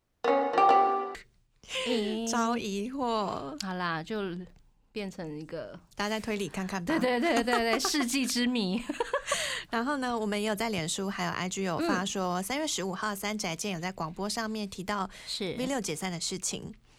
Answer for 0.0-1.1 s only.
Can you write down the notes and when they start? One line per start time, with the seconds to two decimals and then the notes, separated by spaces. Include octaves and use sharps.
0.24 B3 C#4
0.53 F3 G4
0.69 B3 G4